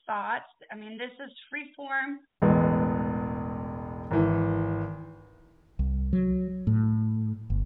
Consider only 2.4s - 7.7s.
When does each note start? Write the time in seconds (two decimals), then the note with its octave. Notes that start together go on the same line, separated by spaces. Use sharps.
2.42 E1 A1 G#3 B3
4.11 G#1 E3
5.79 C2
6.13 F#3
6.67 A2
7.50 G1